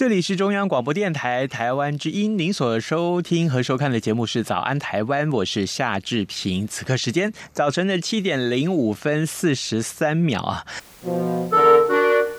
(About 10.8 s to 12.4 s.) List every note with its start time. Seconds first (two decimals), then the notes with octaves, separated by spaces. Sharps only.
11.03 B2 F3
11.52 E2 D3 A4 A#4
11.89 D4 F#4 A#4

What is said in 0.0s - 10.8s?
这里是中央广播电台台湾之音，您所收听和收看的节目是《早安台湾》，我是夏志平。此刻时间早晨的七点零五分四十三秒啊，